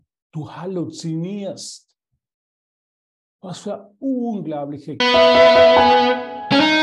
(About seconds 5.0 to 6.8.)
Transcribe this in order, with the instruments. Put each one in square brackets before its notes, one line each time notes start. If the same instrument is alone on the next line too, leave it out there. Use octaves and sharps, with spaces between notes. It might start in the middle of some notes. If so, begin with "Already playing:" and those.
Already playing: [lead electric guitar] B3
[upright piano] E5
E5
E5
G#5
[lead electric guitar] C#4
D#4